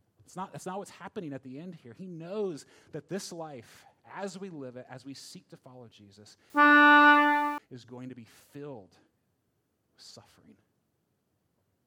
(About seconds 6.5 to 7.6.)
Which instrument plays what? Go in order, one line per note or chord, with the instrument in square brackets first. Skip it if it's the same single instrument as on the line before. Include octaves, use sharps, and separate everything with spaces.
[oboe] D4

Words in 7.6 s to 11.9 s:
is going to be filled with suffering.